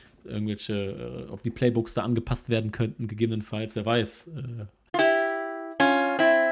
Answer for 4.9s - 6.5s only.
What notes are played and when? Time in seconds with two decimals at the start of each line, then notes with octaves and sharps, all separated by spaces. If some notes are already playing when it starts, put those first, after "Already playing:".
4.94 F4
4.99 E4 G4
5.80 C#4 F4
6.19 C4 E4